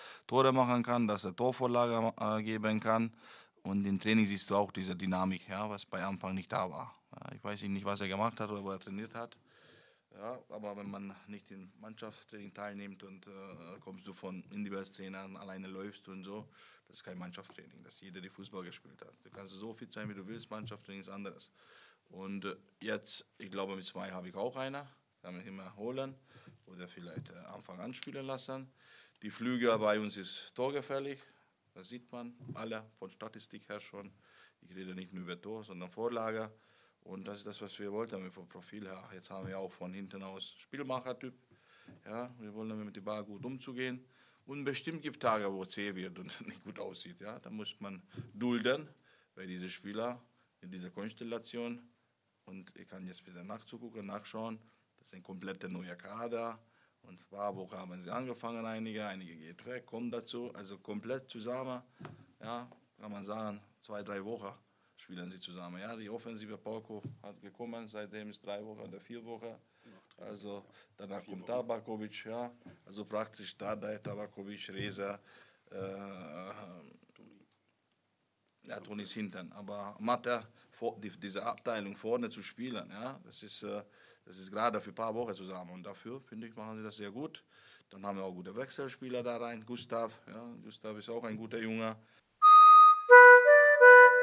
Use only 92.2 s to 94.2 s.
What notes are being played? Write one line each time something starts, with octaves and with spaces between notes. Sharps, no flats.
D#6
B4
D5
B4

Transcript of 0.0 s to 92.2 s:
Tore machen kann, dass er Torvorlage äh, geben kann. Und im Training siehst du auch diese Dynamik, ja, was bei Anfang nicht da war. Ja, ich weiß nicht, was er gemacht hat oder wo er trainiert hat. Ja, aber wenn man nicht im Mannschaftstraining teilnimmt und äh, kommst du von Individualtrainern, alleine läufst und so, das ist kein Mannschaftstraining, dass jeder die Fußball gespielt hat. Du kannst so fit sein, wie du willst, Mannschaftstraining ist anderes. Und äh, jetzt, ich glaube, mit zwei habe ich auch einer. Kann ich immer holen oder vielleicht äh, Anfang an spielen lassen. Die Flüge bei uns ist torgefährlich. Das sieht man alle von Statistik her schon. Ich rede nicht nur über Tor, sondern Vorlage. Und das ist das, was wir wollten vom Profil her. Jetzt haben wir auch von hinten aus Spielmachertyp. Ja, wir wollen mit dem Ball gut umzugehen. Und bestimmt gibt es Tage, wo es zäh wird und nicht gut aussieht. Ja, da muss man dulden, weil diese Spieler in dieser Konstellation und ich kann jetzt wieder nachzugucken, nachschauen. Das ist ein kompletter neuer Kader. Und ein paar Wochen haben sie angefangen, einige, einige geht weg, kommen dazu. Also komplett zusammen, ja, kann man sagen, zwei, drei Wochen spielen sie zusammen. Ja, die offensive Pauko hat gekommen, seitdem ist drei Wochen oder vier Wochen. Also danach kommt Tabakovic, ja, also praktisch Tadej, Tabakovic, Reza, äh, ja, Toni ist hinten, aber Mathe diese Abteilung vorne zu spielen. Ja? Das ist, äh, das ist gerade für ein paar Wochen zusammen und dafür, finde ich, machen sie das sehr gut. Dann haben wir auch gute Wechselspieler da rein. Gustav, ja, Gustav ist auch ein guter Junge,